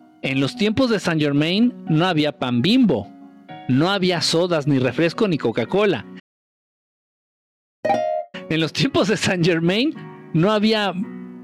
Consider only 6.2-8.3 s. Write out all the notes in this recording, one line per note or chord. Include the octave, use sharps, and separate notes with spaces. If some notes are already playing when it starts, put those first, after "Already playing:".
D#5 F5 G5